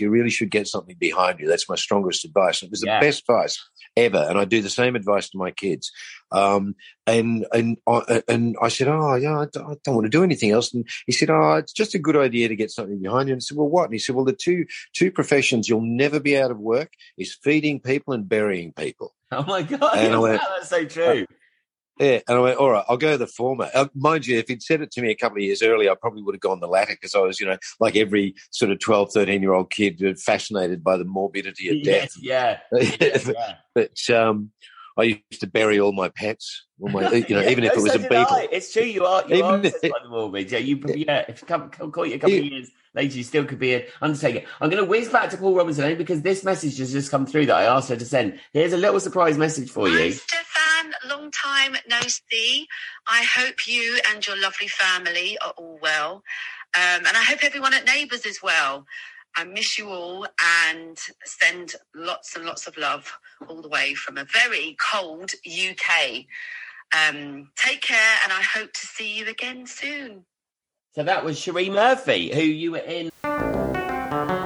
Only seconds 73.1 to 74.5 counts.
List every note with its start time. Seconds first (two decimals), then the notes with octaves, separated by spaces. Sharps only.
73.24 D4
73.40 A1
73.54 C2
73.75 F#4
73.89 C4
74.11 D3
74.29 F#3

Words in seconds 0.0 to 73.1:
you really should get something behind you. That's my strongest advice. It was Yeah. the best advice ever, and I do the same advice to my kids. Um, and and I, and I said, "Oh, yeah, I don't, I don't want to do anything else." And he said, "Oh, it's just a good idea to get something behind you." And I said, "Well, what?" And he said, "Well, the two two professions you'll never be out of work is feeding people and burying people." Oh my god, And I wow, went- that's so true. Yeah, and I went, all right, I'll go the former. Uh, mind you, if he'd said it to me a couple of years earlier, I probably would have gone the latter because I was, you know, like every sort of 12, 13 year old kid uh, fascinated by the morbidity of death. Yes, yeah, yeah, yeah. but um, I used to bury all my pets, all my, you know, Yeah, even if it was so a did beetle. I. It's true. You are. You Even are if- by the morbid. Yeah, you. Yeah, if you come, come caught you a couple of years later, you still could be an undertaker. I'm going to whiz back to Paul Robinson only because this message has just come through that I asked her to send. Here's a little surprise message for Hi, you. Stefan. Long time no see. I hope you and your lovely family are all well. Um, and I hope everyone at Neighbours is well. I miss you all and send lots and lots of love all the way from a very cold UK. Um, take care and I hope to see you again soon. So that was Cherie Murphy, who you were in.